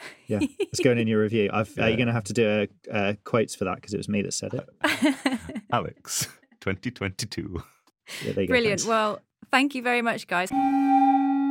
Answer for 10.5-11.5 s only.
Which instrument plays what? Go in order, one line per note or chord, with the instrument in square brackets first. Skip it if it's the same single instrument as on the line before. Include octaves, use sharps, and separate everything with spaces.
[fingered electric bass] C#4 [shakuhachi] G5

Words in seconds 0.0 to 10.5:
yeah. it's going in your review. I've, uh, you're going to have to do a, uh, quotes for that because it was me that said it. Alex, 2022. Yeah, there go, Brilliant. thanks. Well, thank you very much, guys.